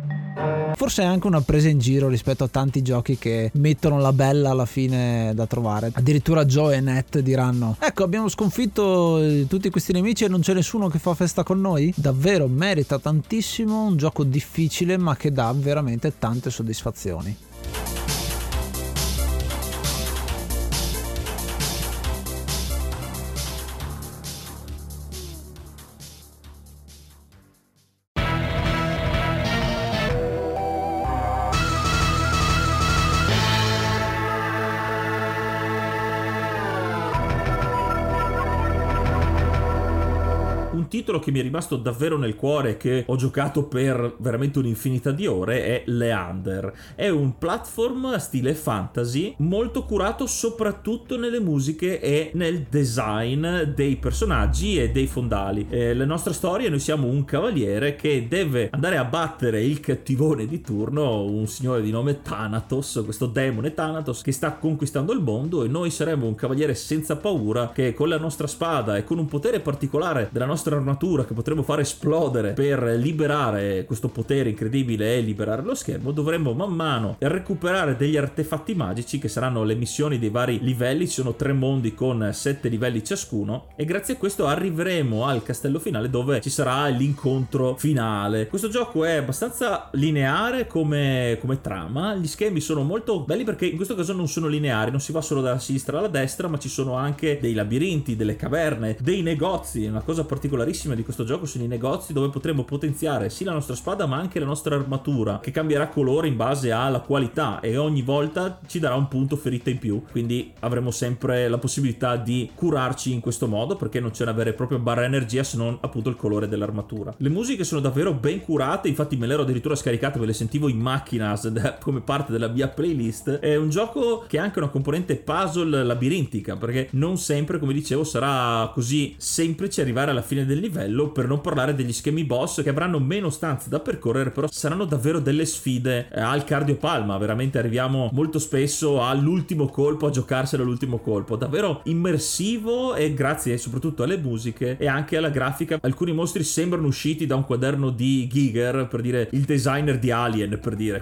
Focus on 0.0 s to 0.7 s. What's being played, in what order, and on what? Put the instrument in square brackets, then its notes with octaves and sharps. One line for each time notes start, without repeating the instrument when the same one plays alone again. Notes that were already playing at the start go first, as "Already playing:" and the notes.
Already playing: [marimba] D3
G3
[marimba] D3 [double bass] D#3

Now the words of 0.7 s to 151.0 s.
Forse è anche una presa in giro rispetto a tanti giochi che mettono la bella alla fine da trovare. Addirittura Joe e Nat diranno: Ecco, abbiamo sconfitto eh, tutti questi nemici e non c'è nessuno che fa festa con noi. Davvero merita tantissimo. Un gioco difficile, ma che dà veramente tante soddisfazioni. Titolo che mi è rimasto davvero nel cuore, che ho giocato per veramente un'infinità di ore, è Leander. È un platform stile fantasy, molto curato soprattutto nelle musiche e nel design dei personaggi e dei fondali. Eh, la nostra storia, noi siamo un cavaliere che deve andare a battere il cattivone di turno, un signore di nome Thanatos, questo demone Thanatos che sta conquistando il mondo e noi saremo un cavaliere senza paura che con la nostra spada e con un potere particolare della nostra armatura che potremmo fare esplodere per liberare questo potere incredibile e liberare lo schermo, dovremmo man mano recuperare degli artefatti magici che saranno le missioni dei vari livelli. Ci sono tre mondi con sette livelli ciascuno e grazie a questo arriveremo al castello finale dove ci sarà l'incontro finale. Questo gioco è abbastanza lineare come, come trama, gli schemi sono molto belli perché in questo caso non sono lineari, non si va solo dalla sinistra alla destra, ma ci sono anche dei labirinti, delle caverne, dei negozi, una cosa particolare particolarissime di questo gioco sono i negozi dove potremo potenziare sì la nostra spada ma anche la nostra armatura che cambierà colore in base alla qualità e ogni volta ci darà un punto ferita in più. Quindi avremo sempre la possibilità di curarci in questo modo perché non c'è una vera e propria barra energia se non appunto il colore dell'armatura. Le musiche sono davvero ben curate infatti me le ero addirittura scaricate me le sentivo in macchina come parte della mia playlist. È un gioco che ha anche una componente puzzle labirintica perché non sempre come dicevo sarà così semplice arrivare alla fine del livello, per non parlare degli schemi boss che avranno meno stanze da percorrere, però saranno davvero delle sfide eh, al cardiopalma. Veramente arriviamo molto spesso all'ultimo colpo, a giocarselo all'ultimo colpo. Davvero immersivo e grazie soprattutto alle musiche e anche alla grafica. Alcuni mostri sembrano usciti da un quaderno di Giger, per dire il designer di Alien, per dire.